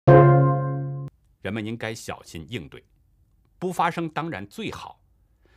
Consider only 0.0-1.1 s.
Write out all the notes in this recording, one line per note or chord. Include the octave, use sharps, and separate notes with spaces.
C#3 F4 C5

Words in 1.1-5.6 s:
人们应该小心应对。不发生当然最好。